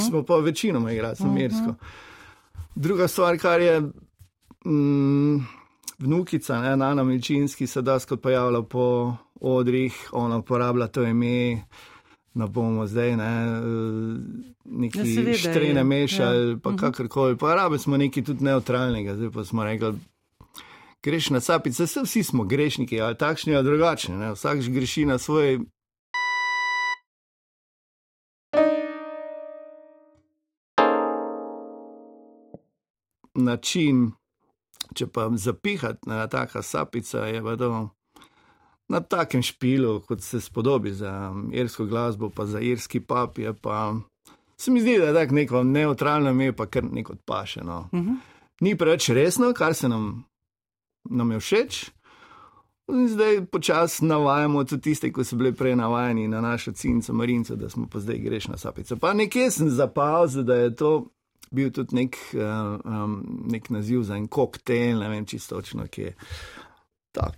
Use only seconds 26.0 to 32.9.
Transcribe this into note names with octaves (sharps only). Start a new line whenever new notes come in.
B5
D4 D#4
A#3 C#4 D#4 G#4 A4 C5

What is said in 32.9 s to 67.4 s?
način, če pa zapihati na taka sapica, je pa to. Na takem špilu, kot se spodobi za irsko glasbo, pa za irski pap, je pa se mi zdi, da je tako neko neutralno ime, pa kar neko odpašeno. Uh mhm. -huh ni preveč resno, kar se nam, nam je všeč. In zdaj počasi navajamo tudi tiste, ki so bili prej navajeni na našo cinco Marinco, da smo pa zdaj grešna sapica. Pa nekje sem zapazil, da je to bil tudi nek, um, nek naziv za en koktejl, ne vem čisto točno, ki je tako